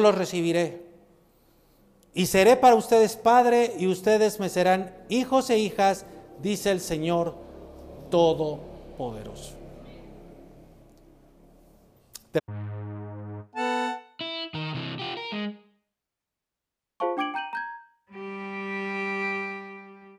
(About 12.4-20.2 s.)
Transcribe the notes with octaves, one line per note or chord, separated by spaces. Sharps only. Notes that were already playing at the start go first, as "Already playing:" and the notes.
G#2
B3 A4 F#5 A5
E4
D#3 A#4
C3 E3
F4 G4
A#4
G#3
F4 G#4 C5 F5 A5 C#6
D4 G5 D6 G#6 D7 F#7
G5 A#5 G6 D#7 F#7
A#5 G6 G#6
G3 G4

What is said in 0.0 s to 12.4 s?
los recibiré. Y seré para ustedes padre y ustedes me serán hijos e hijas, dice el Señor Todopoderoso. Te